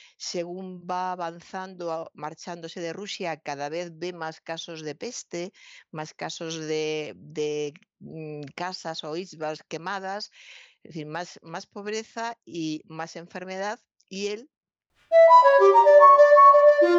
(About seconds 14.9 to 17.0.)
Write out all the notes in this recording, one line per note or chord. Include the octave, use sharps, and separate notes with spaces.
E5
B5
C#5
G4
A#5
D5
C#6
D5
C#6
D5
D5
F4